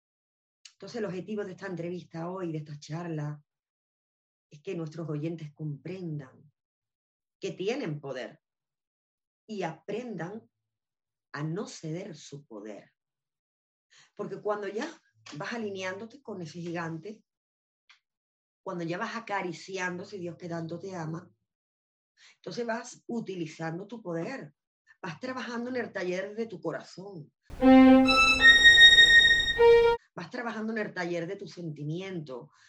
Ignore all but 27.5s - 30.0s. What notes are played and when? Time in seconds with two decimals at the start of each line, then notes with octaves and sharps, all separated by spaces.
27.63 C4
28.07 E6
28.43 A#6
29.58 A#4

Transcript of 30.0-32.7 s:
vas trabajando en el taller de tu sentimiento,